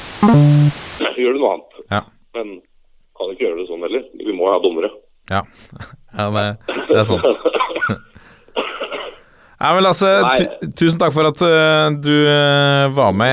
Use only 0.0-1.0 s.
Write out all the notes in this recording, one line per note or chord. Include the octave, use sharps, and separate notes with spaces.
G#3
A#3
D3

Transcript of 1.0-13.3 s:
gjør du noe annet. Ja. Men kan ikke gjøre det sånn heller. Vi må ha dommere. Ja, ja det, det er sant. Nei, men Lasse, Nei. tusen takk for at uh, du uh, var med.